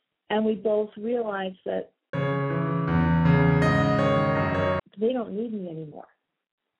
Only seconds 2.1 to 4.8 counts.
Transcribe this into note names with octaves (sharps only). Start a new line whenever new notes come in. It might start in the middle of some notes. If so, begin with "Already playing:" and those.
C#3 C#5
E3
E2
C#3
G#2 D#5
D#3 C#5
F#2 D#5
C#5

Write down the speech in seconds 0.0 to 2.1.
and we both realize that